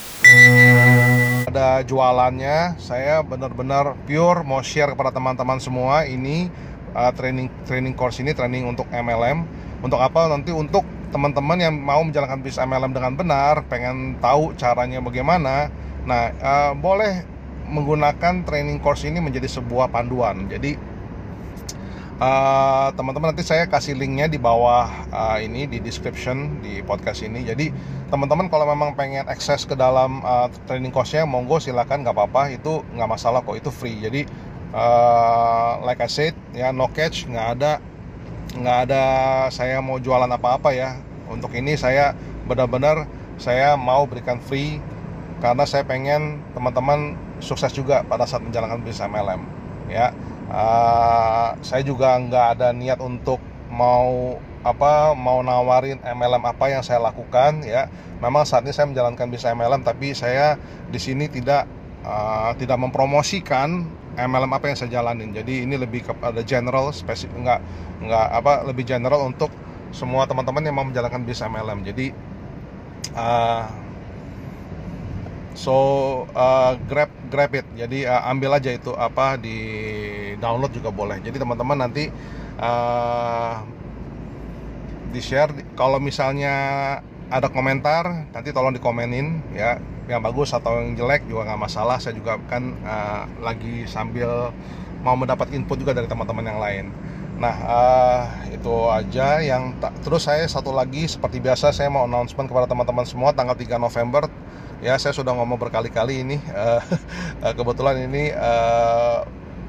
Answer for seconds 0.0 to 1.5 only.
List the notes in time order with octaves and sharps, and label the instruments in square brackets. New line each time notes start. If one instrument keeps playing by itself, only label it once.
[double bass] B2 [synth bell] B6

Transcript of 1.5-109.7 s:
ada jualannya. Saya benar-benar pure mau share kepada teman-teman semua ini uh, training training course ini training untuk MLM untuk apa? Nanti untuk teman-teman yang mau menjalankan bisnis MLM dengan benar pengen tahu caranya bagaimana. Nah uh, boleh menggunakan training course ini menjadi sebuah panduan. Jadi uh, teman-teman uh, nanti saya kasih linknya di bawah uh, ini di description di podcast ini. Jadi teman-teman kalau memang pengen akses ke dalam uh, training course-nya monggo silakan nggak apa-apa. Itu nggak masalah kok itu free. Jadi uh, like I said ya no catch nggak ada nggak ada saya mau jualan apa-apa ya. Untuk ini saya benar-benar saya mau berikan free karena saya pengen teman-teman sukses juga pada saat menjalankan bisnis MLM ya. Uh, saya juga nggak ada niat untuk mau apa mau nawarin MLM apa yang saya lakukan ya. Memang saat ini saya menjalankan bisnis MLM tapi saya di sini tidak uh, tidak mempromosikan MLM apa yang saya jalanin. Jadi ini lebih kepada general spesifik nggak nggak apa lebih general untuk semua teman-teman yang mau menjalankan bisnis MLM jadi uh, so uh, grab grab it. Jadi uh, ambil aja itu apa di download juga boleh. Jadi teman-teman nanti uh, di share kalau misalnya ada komentar nanti tolong dikomenin ya. Yang bagus atau yang jelek juga nggak masalah. Saya juga kan uh, lagi sambil mau mendapat input juga dari teman-teman yang lain. Nah uh, itu aja yang terus saya satu lagi seperti biasa saya mau announcement kepada teman-teman semua tanggal 3 November ya saya sudah ngomong berkali-kali ini uh, kebetulan ini uh,